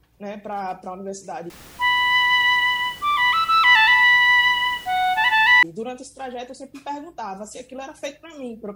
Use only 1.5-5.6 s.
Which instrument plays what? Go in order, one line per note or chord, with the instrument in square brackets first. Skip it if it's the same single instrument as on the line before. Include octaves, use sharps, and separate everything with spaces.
[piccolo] B5
D6
B5
E6
E6
B5
A5
B5
F#5
A5
B5
A5
B5